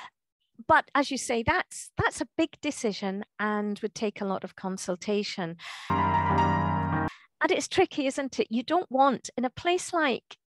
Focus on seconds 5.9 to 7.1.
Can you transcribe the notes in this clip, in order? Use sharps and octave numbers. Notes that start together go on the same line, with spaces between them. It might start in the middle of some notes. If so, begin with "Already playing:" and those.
Already playing: F#2 D#3 G3 A#3 A#5 C6
B5
A#5
F#2 D#3 G3 A#3 B5
A#5
D#3